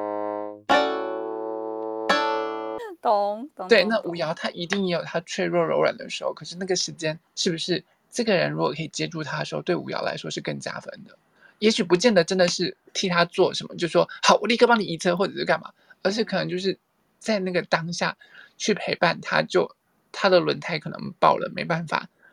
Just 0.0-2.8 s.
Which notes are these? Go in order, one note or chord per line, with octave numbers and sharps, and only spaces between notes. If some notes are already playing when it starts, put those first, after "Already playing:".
Already playing: G#2
A2 C#4 F#4 A4 D5
D4 A4 C#5